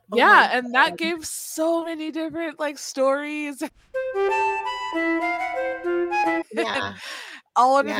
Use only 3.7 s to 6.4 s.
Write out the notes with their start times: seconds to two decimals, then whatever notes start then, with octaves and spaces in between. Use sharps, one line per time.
3.94 C5
4.14 G4
4.30 A5
4.65 B5
4.94 E4
5.21 F5
5.39 F#5
5.55 C5
5.84 F4
6.10 G#5
6.25 E4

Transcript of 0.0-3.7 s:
Oh yeah, and that gave so many different like stories.